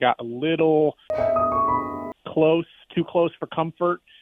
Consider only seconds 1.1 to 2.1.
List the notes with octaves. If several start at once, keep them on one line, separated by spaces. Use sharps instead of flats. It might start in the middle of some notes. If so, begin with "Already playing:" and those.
Already playing: D#5
E5
D#6
C#6
B5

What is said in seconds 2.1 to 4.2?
close, too close for comfort.